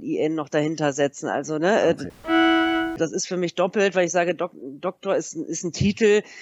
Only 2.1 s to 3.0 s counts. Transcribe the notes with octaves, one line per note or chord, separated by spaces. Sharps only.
E4 F#5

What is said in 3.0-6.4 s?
das ist für mich doppelt, weil ich sage, Dok Doktor ist, ist ein Titel,